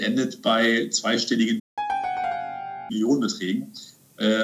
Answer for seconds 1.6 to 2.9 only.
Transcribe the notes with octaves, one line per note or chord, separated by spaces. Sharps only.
G#5
G5
F#5
F#5
F5
F#5